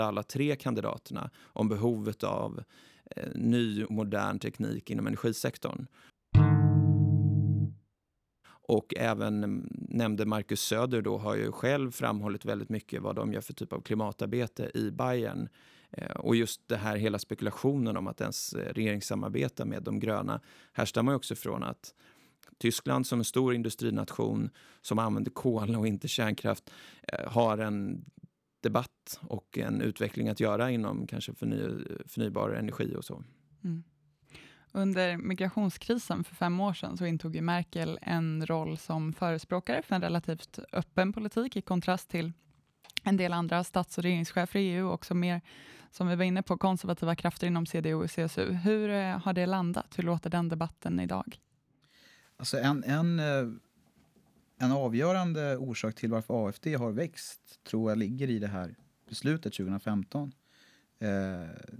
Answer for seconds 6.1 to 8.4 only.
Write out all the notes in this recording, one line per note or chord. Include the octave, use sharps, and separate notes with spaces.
G#2 D3 D#3